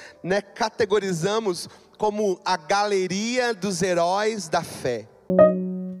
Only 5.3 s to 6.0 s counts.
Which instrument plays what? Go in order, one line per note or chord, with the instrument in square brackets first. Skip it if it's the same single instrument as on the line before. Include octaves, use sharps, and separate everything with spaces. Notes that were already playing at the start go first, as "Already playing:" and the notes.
Already playing: [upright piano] F#3
D#5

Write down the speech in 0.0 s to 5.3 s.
né, categorizamos como a galeria dos heróis da fé